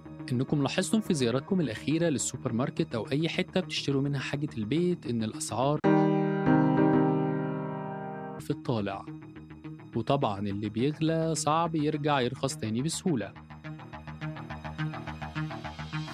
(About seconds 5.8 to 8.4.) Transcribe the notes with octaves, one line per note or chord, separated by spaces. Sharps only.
D#3 G3
C3 D#3
D#3 G3
C3 D#3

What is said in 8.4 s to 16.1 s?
في الطالع. وطبعا اللي بيغلى صعب يرجع يرخص تاني بسهولة.